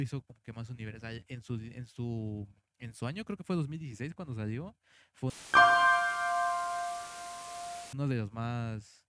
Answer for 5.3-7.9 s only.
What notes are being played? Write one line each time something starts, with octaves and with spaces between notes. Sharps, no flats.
F5 C6 D6 G6